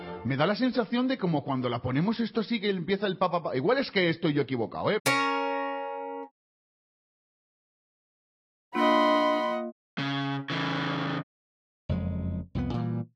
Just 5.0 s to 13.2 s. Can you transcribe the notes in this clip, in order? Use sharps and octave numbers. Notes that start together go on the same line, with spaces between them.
C#4 A#4 C#5
A#3 D4 F4 D#5 F#5 B5 C6
C#3
C#3 E3
F#1 F2 G#3
C2 F2 E3 B3
A#2 E3 G3